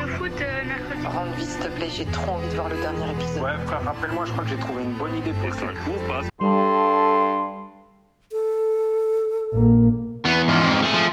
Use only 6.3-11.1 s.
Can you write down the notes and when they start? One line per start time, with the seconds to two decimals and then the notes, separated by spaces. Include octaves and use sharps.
6.41 G2 G3 A4 C6
8.32 A4
9.52 A#1 A#3
10.25 E2 B3
10.48 G#2 F3
10.63 F2
10.82 A3 G#4
10.94 F3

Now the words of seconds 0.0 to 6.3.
au foot euh, mercredi. Rends vite, s'il te plaît, j'ai trop envie de voir le dernier épisode. Ouais, frère, rappelle-moi, je crois que j'ai trouvé une bonne idée pour ça. court passe,